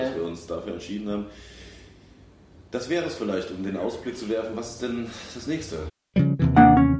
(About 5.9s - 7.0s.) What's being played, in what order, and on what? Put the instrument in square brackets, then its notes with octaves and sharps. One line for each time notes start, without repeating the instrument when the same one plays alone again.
[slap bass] C#3 F3 G3
D#2 C3 E3
[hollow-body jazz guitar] A#3 D4 F#5
C#4